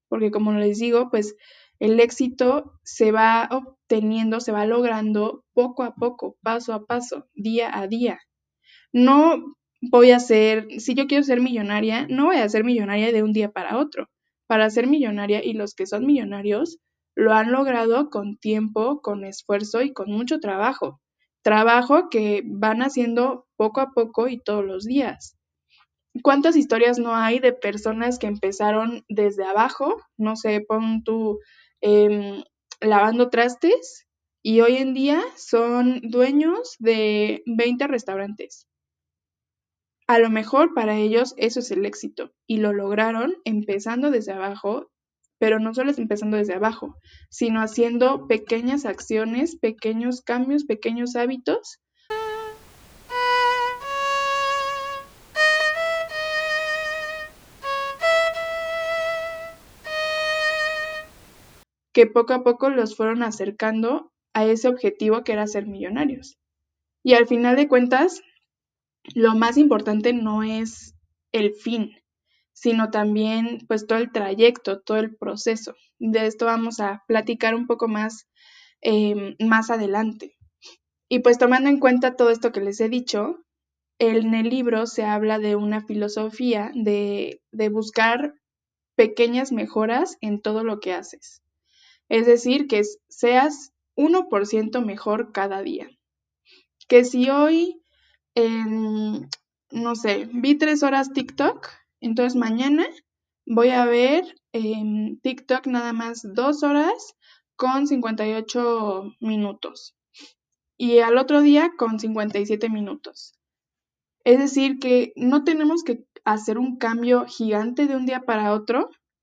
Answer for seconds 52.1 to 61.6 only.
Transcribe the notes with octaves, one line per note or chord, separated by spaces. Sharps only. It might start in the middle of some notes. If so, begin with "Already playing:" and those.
Already playing: A4
B4
C#5
D#5
E5
D#5
C#5
E5
E5
D#5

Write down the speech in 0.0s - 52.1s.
Porque como les digo, pues el éxito se va obteniendo, se va logrando poco a poco, paso a paso, día a día. No voy a ser, si yo quiero ser millonaria, no voy a ser millonaria de un día para otro. Para ser millonaria y los que son millonarios lo han logrado con tiempo, con esfuerzo y con mucho trabajo. Trabajo que van haciendo poco a poco y todos los días. ¿Cuántas historias no hay de personas que empezaron desde abajo? No sé, pon tú em, lavando trastes y hoy en día son dueños de 20 restaurantes. A lo mejor para ellos eso es el éxito y lo lograron empezando desde abajo pero no solo es empezando desde abajo, sino haciendo pequeñas acciones, pequeños cambios, pequeños hábitos